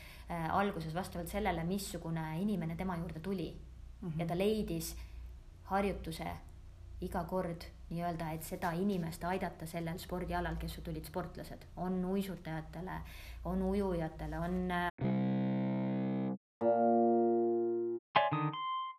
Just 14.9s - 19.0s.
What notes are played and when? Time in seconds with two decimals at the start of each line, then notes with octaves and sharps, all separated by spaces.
15.01 C3 G3
16.61 A#2
18.16 C#5 D5 E5 G#5 C6
18.32 D3 D#3 D#6
18.53 C6